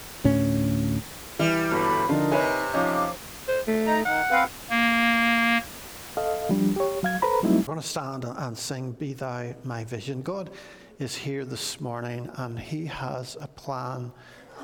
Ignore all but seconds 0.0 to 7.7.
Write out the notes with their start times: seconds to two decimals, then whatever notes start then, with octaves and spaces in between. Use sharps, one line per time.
0.24 D2 A2 C#4
1.39 E3 G3
1.71 G1 F#4 A4 B4 B5
2.09 D3 F3 D4 D#4 F4 A#4
2.32 C3 B4 C#5 G#5
2.74 F3 C#4 D#4 F5 D6
3.48 C5
3.67 A3
3.86 D#4 A#5
4.05 D#3 F#5
4.31 C4 B4 F5
4.70 A#3
6.17 A4 D#5 F5
6.49 F3 G3 D4
6.76 G4 C#5
7.03 F#3 F5 G#6
7.22 A4 B4 C5 A#5 B5
7.43 F#3 G3 A3 C4 D#4 E4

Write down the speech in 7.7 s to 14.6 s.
going to stand and sing Be Thou My Vision. God is here this morning and He has a plan